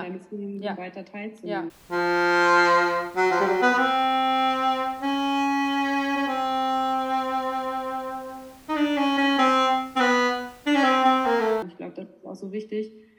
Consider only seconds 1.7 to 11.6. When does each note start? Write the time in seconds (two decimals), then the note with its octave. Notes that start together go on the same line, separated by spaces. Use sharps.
1.91 F3
3.16 F#3
3.31 F3
3.40 G3
3.47 F#3
3.62 B3
3.74 B3
3.78 C4
5.02 C#4
6.16 C#4
6.27 C4
8.69 D#4
8.76 D4
8.97 C#4
9.18 C#4
9.39 C4
9.96 C4
10.00 B3
10.66 D4
10.75 C#4
10.83 C4
11.05 C4
11.25 A#3
11.40 A3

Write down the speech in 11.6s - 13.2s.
Ja. Ich glaube, das ist auch so wichtig.